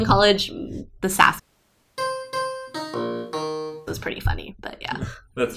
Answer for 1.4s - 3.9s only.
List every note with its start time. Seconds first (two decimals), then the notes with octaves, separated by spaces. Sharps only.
1.98 C5
2.33 C5
2.75 D#4
2.94 A#1
3.33 D#3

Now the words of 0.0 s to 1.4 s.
college. The sass